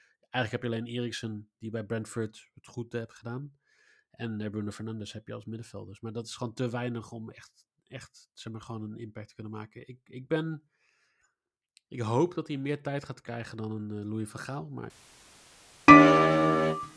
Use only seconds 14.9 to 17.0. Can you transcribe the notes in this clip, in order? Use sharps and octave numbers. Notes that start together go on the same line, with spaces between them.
D#2 D4 D6 B6 D#7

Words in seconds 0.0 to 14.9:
eigenlijk heb je alleen Eriksen die bij Brentford het goed heeft gedaan. En Bruno Fernandes heb je als middenvelders. Maar dat is gewoon te weinig om echt, echt zeg maar, gewoon een impact te kunnen maken. Ik, ik ben... Ik hoop dat hij meer tijd gaat krijgen dan een uh, Louis van Gaal, maar